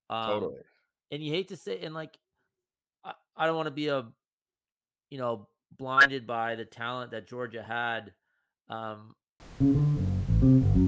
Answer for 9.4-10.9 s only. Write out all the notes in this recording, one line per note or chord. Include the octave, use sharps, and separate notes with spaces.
C#3
D3
F#1
A1
C3
G1
F#2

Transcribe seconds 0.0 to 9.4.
Um, Totally. and you hate to say and like I, I don't want to be a you know blinded by the talent that Georgia had um